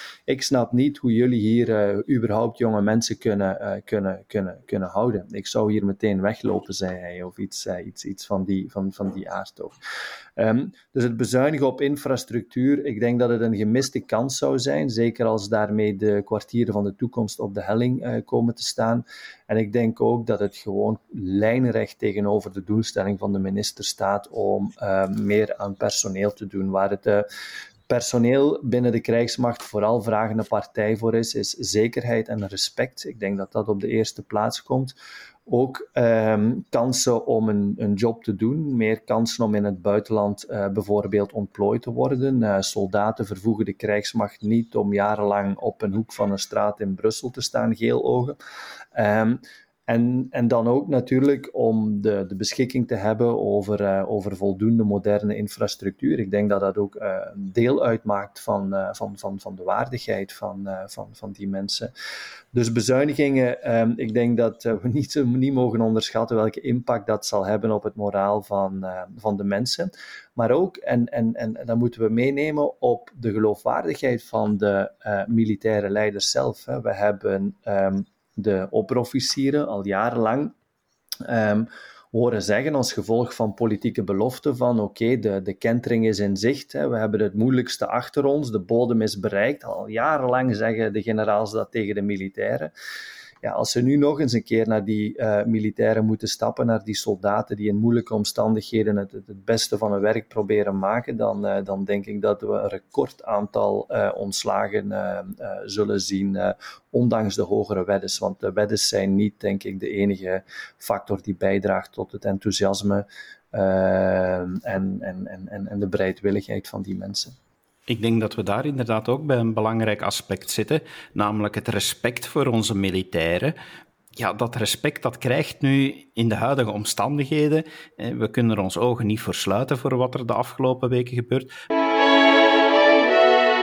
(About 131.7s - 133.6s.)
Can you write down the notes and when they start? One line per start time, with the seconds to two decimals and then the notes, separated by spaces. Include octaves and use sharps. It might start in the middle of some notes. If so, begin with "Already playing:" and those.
Already playing: C#4 E4 A4
131.99 C#5
132.71 D5
133.07 B3 F#4 A4 E5